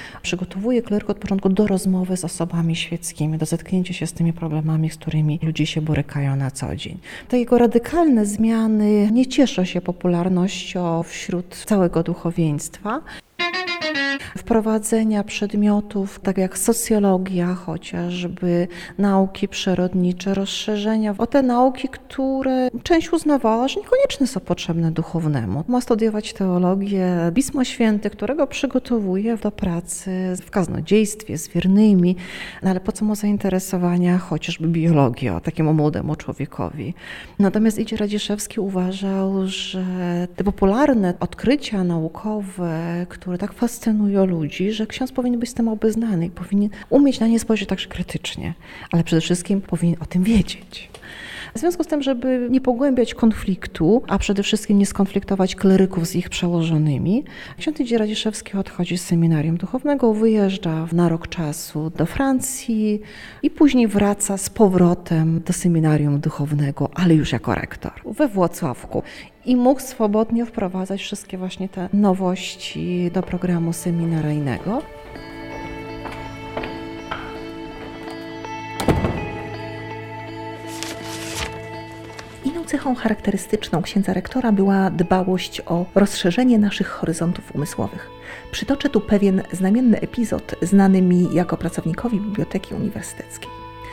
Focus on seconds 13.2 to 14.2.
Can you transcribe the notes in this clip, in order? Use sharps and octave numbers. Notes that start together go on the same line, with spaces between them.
F4
F#4
F4
D#4
C#4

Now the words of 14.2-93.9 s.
Wprowadzenia przedmiotów, tak jak socjologia chociażby, nauki przyrodnicze, rozszerzenia o te nauki, które część uznawała, że niekoniecznie są potrzebne duchownemu. Ma studiować teologię, Pismo Święte, którego przygotowuje do pracy w kaznodziejstwie z no ale po co mu zainteresowania chociażby biologią takiemu młodemu człowiekowi. Natomiast Idzie Radziszewski uważał, że te popularne odkrycia naukowe, które tak fascynują ludzi, że ksiądz powinien być z tym obeznany i powinien umieć na nie spojrzeć także krytycznie, ale przede wszystkim powinien o tym wiedzieć. W związku z tym, żeby nie pogłębiać konfliktu, a przede wszystkim nie skonfliktować kleryków z ich przełożonymi, ksiądz Idzie Radziszewski odchodzi z seminarium duchownego, wyjeżdża na rok czasu do Francji i później wraca z powrotem do seminarium duchownego, ale już jako rektor we Włocławku i mógł swobodnie wprowadzać wszystkie właśnie te nowości do programu seminaryjnego. Cechą charakterystyczną księdza rektora była dbałość o rozszerzenie naszych horyzontów umysłowych. Przytoczę tu pewien znamienny epizod znany mi jako pracownikowi Biblioteki Uniwersyteckiej.